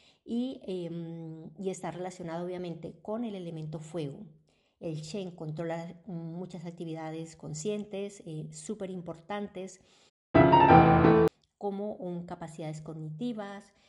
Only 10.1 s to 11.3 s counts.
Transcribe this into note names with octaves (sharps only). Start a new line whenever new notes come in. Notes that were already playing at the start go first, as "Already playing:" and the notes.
D2 C#3 F3 E5
A#5
A5
F1 E2 E3 G5
E3 A3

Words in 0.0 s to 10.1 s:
y, em, y está relacionado obviamente con el elemento fuego. El Shen controla muchas actividades conscientes, eh, súper importantes,